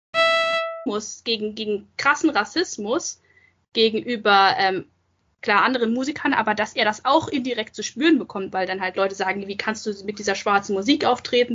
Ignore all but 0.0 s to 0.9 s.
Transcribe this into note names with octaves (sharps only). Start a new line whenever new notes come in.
E5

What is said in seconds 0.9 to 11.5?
muss gegen, gegen krassen Rassismus gegenüber, ähm, klar, anderen Musikern, aber dass er das auch indirekt zu spüren bekommt, weil dann halt Leute sagen, wie kannst du mit dieser schwarzen Musik auftreten,